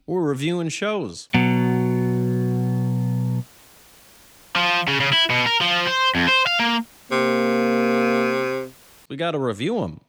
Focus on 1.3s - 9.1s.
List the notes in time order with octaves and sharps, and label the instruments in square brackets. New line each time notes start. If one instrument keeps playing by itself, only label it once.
[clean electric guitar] B2 F#3
[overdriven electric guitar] F3
C#3
C#3
E4
B2
A#4
F3
C5
F2
C5
F5
A#3
[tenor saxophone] C3 [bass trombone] A#3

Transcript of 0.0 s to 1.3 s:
We're reviewing shows.